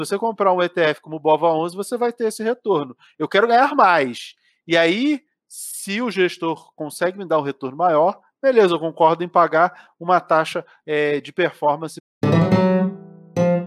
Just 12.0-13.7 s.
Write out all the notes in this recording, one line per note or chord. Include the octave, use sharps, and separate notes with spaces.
D3
E3
F#3
F#3
F3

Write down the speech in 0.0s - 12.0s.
você comprar um ETF como o BOVA11, você vai ter esse retorno. Eu quero ganhar mais. E aí, se o gestor consegue me dar um retorno maior, beleza, eu concordo em pagar uma taxa é, de performance